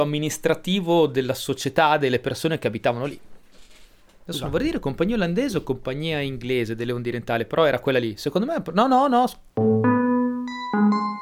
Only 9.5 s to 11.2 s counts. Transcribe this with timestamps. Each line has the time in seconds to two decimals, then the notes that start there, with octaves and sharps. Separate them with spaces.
9.57 A2
9.84 B3
10.48 B5
10.73 G#3
10.92 C6